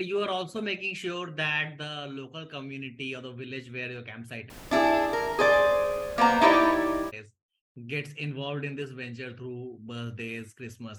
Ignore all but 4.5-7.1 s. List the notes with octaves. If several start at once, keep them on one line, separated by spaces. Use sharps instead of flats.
D4 E4 F#4 G#4
A#4
G#4 C5 D5
A#3 B3 C5 A#5
D#4 E4 G4 C#5 D5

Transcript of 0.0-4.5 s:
you are also making sure that the local community or the village where your campsite